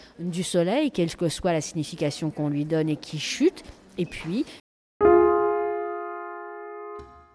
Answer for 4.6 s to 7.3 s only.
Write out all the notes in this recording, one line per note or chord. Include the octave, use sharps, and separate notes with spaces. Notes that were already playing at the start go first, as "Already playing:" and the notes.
F4 G#4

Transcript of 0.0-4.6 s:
du Soleil, quelle que soit la signification qu'on lui donne et qui chute, et puis